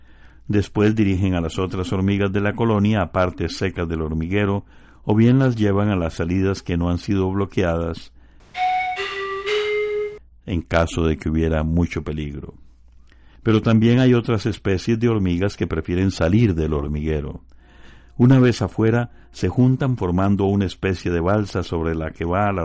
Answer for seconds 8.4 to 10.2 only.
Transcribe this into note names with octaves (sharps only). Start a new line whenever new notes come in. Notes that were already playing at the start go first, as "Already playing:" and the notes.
F#5
G4
G#4